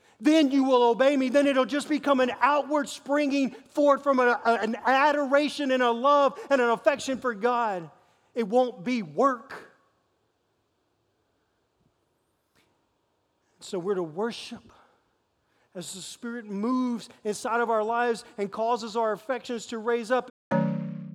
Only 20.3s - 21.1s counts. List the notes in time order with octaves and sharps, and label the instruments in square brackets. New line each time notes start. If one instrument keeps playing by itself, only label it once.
[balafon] D#3 F#3 A3 C#4 C#5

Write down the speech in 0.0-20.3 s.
then you will obey me. Then it'll just become an outward springing forth from a, a, an adoration and a love and an affection for God. It won't be work. So we're to worship as the Spirit moves inside of our lives and causes our affections to raise up.